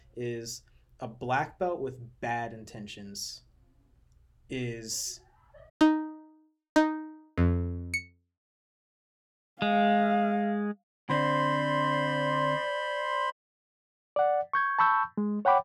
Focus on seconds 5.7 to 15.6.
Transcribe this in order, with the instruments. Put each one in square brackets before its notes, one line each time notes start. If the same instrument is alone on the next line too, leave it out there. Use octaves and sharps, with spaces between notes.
[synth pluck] D#4
D#4
F2
C#7
[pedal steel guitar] G#3 [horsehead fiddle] F5
[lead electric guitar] D3 C4 [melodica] C5 B5 C6 [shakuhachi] D5
[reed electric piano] D5 F#5
C#6 G6 G#6
A5 B5 C#6 E6 G6
G#3
C#5 F#5 G5 B5 D6